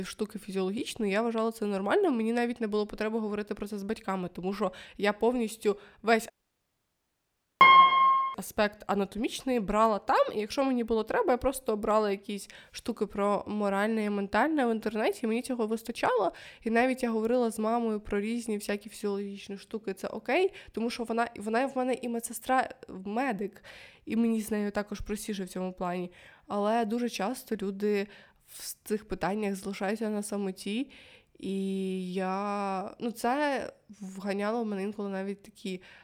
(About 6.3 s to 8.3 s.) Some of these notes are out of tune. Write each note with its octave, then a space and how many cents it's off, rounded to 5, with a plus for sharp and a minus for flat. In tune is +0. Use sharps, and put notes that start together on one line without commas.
C6 +40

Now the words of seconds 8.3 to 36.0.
аспект анатомічний брала там. І якщо мені було треба, я просто брала якісь штуки про моральне і ментальне в інтернеті. Мені цього вистачало. І навіть я говорила з мамою про різні всякі фізіологічні штуки. Це окей, тому що вона вона в мене і медсестра, медик, і мені з нею також простіше в цьому плані. Але дуже часто люди в цих питаннях залишаються на самоті, і я ну, це вганяло мене інколи навіть такі.